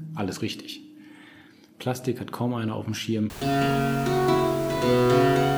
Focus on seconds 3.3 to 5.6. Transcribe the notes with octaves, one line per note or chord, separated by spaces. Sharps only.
C#3
A#3
F#4
E4
B4
B2
C#3
F#5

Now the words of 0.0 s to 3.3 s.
Alles richtig. Plastik hat kaum einer auf dem Schirm.